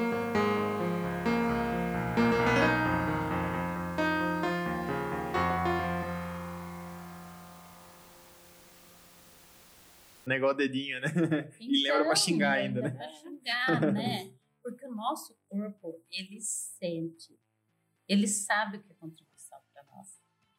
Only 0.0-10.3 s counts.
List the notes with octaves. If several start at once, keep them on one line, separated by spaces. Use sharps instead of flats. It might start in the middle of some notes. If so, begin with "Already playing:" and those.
Already playing: F#3 A#3
G#1 A#3
G#2 G#3
G#1
F3
C#2
C#3 A#3
C#2
F3
B1
A#2 A#3
A#3
B1
B3
C#4
F#3 D#4
F2
D#3
F2
F2
F2
F3 D#4
F3
F3 F4
D#2
C#3
D#2
F2 F#4
F#4
F2
F4
F3
F3